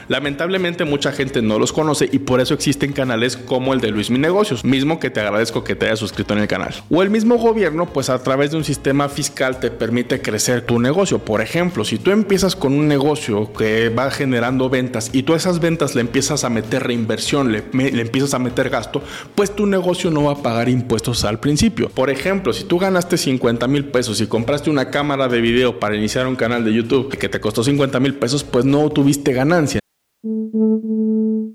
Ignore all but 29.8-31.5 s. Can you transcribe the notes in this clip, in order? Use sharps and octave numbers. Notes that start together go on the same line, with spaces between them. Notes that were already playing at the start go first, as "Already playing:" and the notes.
A3
A3
A3